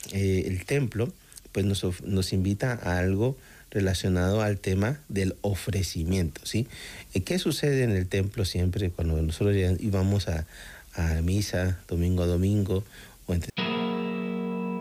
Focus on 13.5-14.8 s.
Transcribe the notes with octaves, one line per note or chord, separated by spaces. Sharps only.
F#3 A#3 E4 G#4 A#4 C5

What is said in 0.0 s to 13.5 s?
el templo, pues, nos, nos invita a algo relacionado al tema del ofrecimiento, ¿sí? ¿Qué sucede en el templo siempre cuando nosotros íbamos a, a misa domingo a domingo o entre